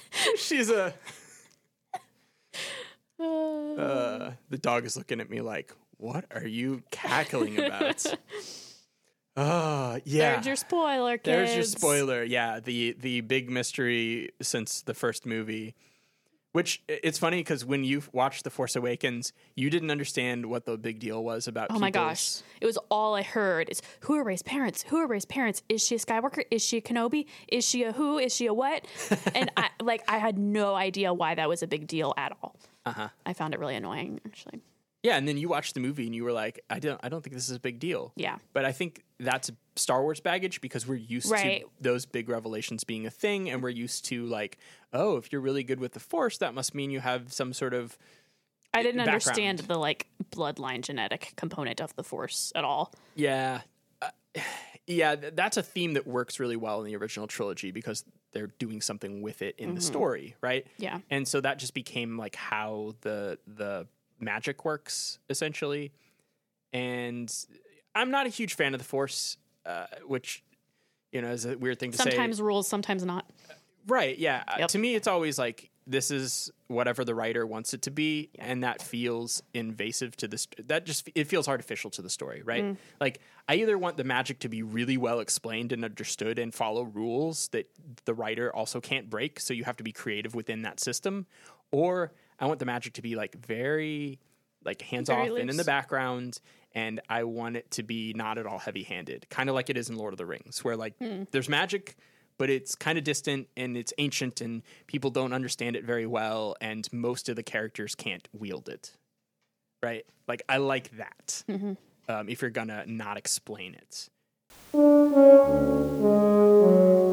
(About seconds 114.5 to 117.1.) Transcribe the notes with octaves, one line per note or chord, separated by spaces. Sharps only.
D4
C#4
D2
G#3
F#3